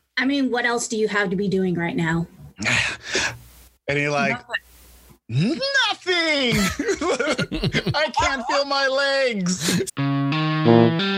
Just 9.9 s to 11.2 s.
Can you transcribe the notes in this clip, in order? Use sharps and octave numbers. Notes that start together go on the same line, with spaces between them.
C#3
D#3
A#2 E3
G3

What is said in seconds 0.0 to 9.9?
I mean, what else do you have to be doing right now? And he like nothing. I can't feel my legs.